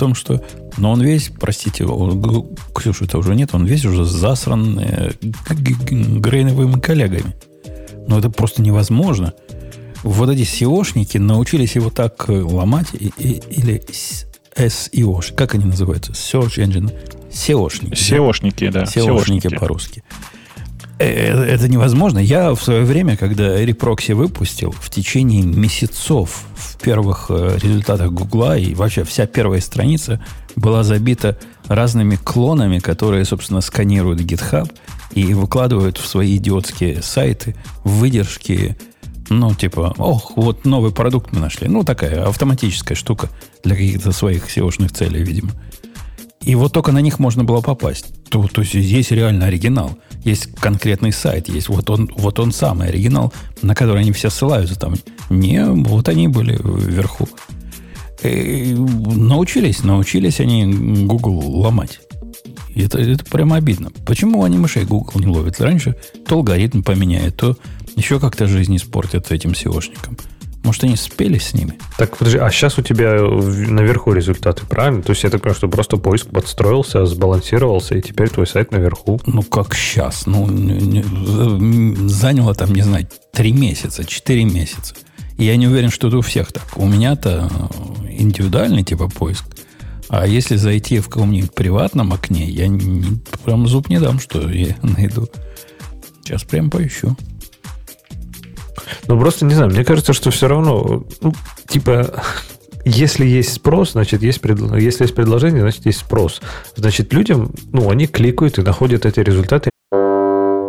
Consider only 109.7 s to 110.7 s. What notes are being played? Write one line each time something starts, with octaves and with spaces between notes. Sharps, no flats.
G2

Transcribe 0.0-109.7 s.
том, что но ну, он весь, простите, Ксюшу это уже нет, он весь уже засран э, грейновыми коллегами. Но это просто невозможно. Вот эти SEOшники научились его так э, ломать, и, и, или SEO, как они называются? Search Engine. SEOшники. SEOшники, да. SEOшники по-русски. Это невозможно. Я в свое время, когда Репрокси выпустил, в течение месяцев в первых э, результатах Гугла и вообще вся первая страница была забита разными клонами, которые, собственно, сканируют GitHub и выкладывают в свои идиотские сайты выдержки, ну, типа, ох, вот новый продукт мы нашли. Ну, такая автоматическая штука для каких-то своих SEO-шных целей, видимо. И вот только на них можно было попасть. То, то есть есть реально оригинал. Есть конкретный сайт, есть вот он, вот он самый оригинал, на который они все ссылаются. Там не, вот они были вверху. И научились, научились они Google ломать. Это, это прямо обидно. Почему они мышей Google не ловят? Раньше то алгоритм поменяет, то еще как-то жизнь испортят этим SEOшникам. Может, они спелись с ними? Так, подожди, а сейчас у тебя наверху результаты, правильно? То есть я так понимаю, что просто поиск подстроился, сбалансировался, и теперь твой сайт наверху. Ну, как сейчас? Ну, заняло там, не знаю, три месяца, четыре месяца. И я не уверен, что это у всех так. У меня-то индивидуальный типа поиск. А если зайти в каком-нибудь приватном окне, я не, прям зуб не дам, что я найду. Сейчас прям поищу. Ну, просто не знаю, мне кажется, что все равно, ну, типа, если есть спрос, значит, есть пред... если есть предложение, значит, есть спрос. Значит, людям, ну, они кликают и находят эти результаты